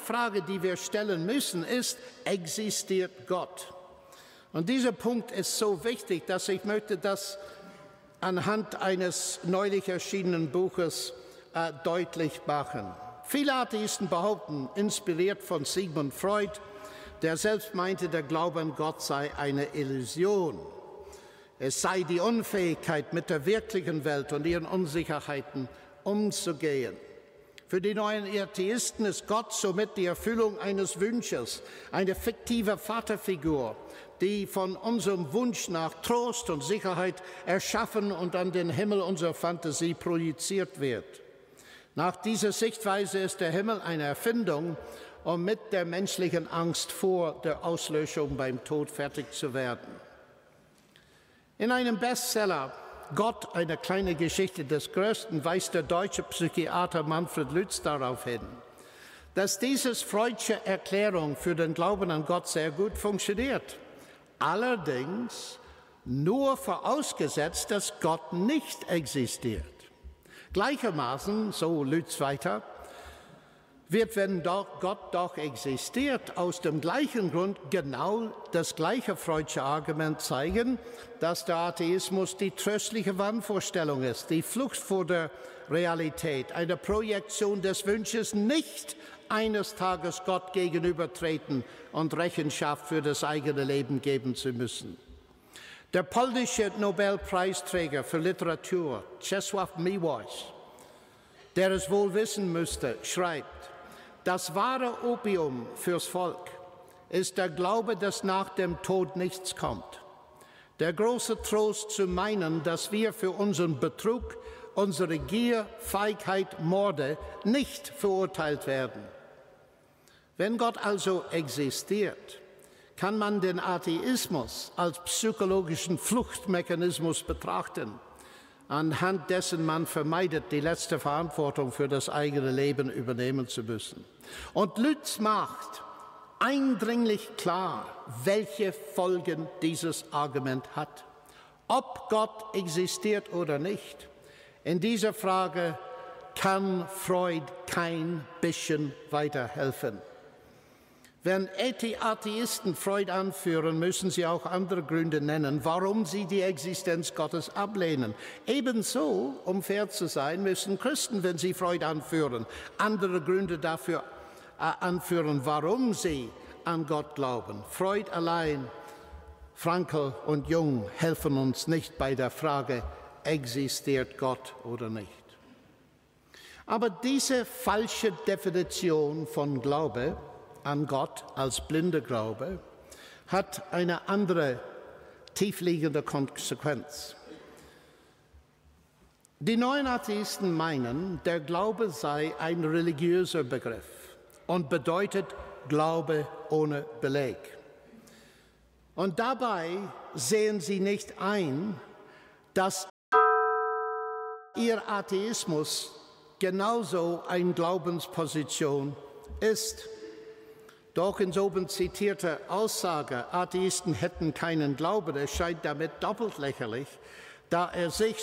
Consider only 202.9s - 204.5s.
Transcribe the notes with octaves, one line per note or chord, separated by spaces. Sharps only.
A4 F#5 B5 D#6 E6 G6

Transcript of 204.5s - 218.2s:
ihr Atheismus genauso eine Glaubensposition ist. Doch in oben zitierter Aussage, Atheisten hätten keinen Glauben, erscheint damit doppelt lächerlich, da er sich